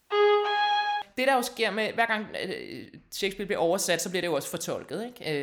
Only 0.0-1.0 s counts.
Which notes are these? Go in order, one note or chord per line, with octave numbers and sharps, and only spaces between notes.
G#4
G#5